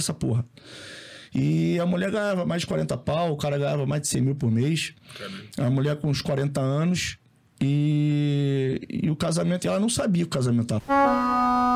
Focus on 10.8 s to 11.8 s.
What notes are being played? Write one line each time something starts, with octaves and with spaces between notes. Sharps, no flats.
C#4
B3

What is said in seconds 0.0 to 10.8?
essa porra. E a mulher ganhava mais de 40 pau, o cara ganhava mais de 100 mil por mês. A mulher com uns 40 anos. E, e o casamento, ela não sabia que o casamento estava